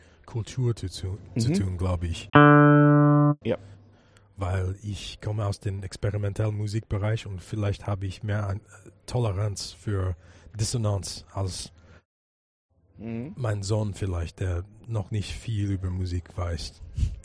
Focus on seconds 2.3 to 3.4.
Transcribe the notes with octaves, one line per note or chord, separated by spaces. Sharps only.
D3